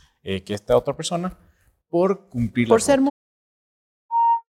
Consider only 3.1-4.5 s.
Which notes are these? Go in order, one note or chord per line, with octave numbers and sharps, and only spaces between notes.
A#5